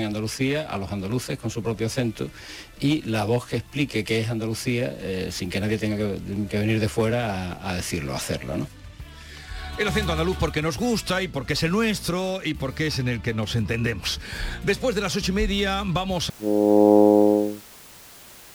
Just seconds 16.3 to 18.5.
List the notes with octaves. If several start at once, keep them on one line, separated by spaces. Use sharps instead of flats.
G#2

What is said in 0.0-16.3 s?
Andalucía a los andaluces con su propio acento y la voz que explique qué es Andalucía eh, sin que nadie tenga que, venir de fuera a, a decirlo, a hacerlo. ¿no? El acento andaluz porque nos gusta y porque es el nuestro y porque es en el que nos entendemos. Después de las ocho y media vamos